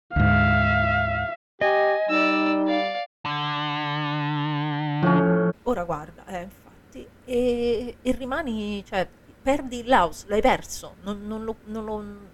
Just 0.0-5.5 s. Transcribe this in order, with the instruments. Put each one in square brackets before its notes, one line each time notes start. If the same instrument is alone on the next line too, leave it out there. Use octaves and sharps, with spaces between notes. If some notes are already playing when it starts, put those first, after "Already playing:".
[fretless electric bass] D2 G#2 [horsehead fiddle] E5 F5
[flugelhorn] G4 [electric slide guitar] D#5 [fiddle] G#5
[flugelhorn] G3 [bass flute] D#4 [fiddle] D5 E6
[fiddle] D5 F5
[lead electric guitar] D3
[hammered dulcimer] A2 C#4 [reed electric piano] F3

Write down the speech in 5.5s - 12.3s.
Ora guarda, eh, infatti. E, e rimani, cioè, perdi il Laos, l'hai perso, non, non lo- non lo-